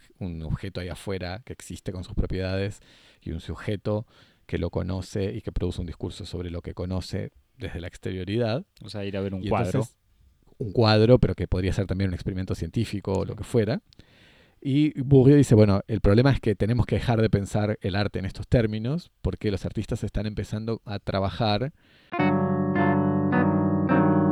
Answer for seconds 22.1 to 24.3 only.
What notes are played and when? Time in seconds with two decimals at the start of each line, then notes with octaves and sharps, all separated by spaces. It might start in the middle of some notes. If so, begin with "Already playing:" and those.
22.13 F4
22.19 G2 D3 F#3 F#4
22.75 G2 D3 F#3 F4
23.32 G2 D#3 F#3 B3
23.89 G2 D#3 F#3 C4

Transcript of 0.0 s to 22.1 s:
un objeto ahí afuera que existe con sus propiedades y un sujeto que lo conoce y que produce un discurso sobre lo que conoce desde la exterioridad. O sea, ir a ver un cuadro. un cuadro, pero que podría ser también un experimento científico o lo que fuera. Y Bourdieu dice, bueno, el problema es que tenemos que dejar de pensar el arte en estos términos, porque los artistas están empezando a trabajar